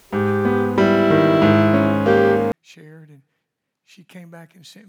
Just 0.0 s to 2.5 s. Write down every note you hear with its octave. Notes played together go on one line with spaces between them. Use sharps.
G#2 G4
B3
G3 E4
D#3
G#2
C#4
A#3 G4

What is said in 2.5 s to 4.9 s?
shared, and she came back and sent